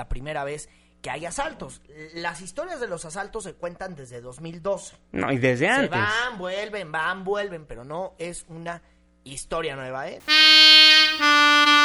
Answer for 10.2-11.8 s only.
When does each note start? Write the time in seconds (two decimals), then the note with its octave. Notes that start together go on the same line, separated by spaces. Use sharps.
10.29 D#4
11.21 D4
11.66 D4